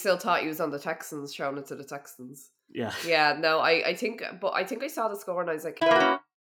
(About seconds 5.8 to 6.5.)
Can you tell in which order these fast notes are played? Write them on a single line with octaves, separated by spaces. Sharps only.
E4 B4 A#3 F#4 C#4